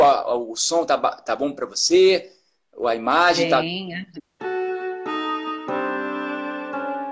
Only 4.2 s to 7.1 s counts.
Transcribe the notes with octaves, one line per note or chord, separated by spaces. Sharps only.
F#4 A4 A5
D#4 A4
G3 C4 D4 C5
C#4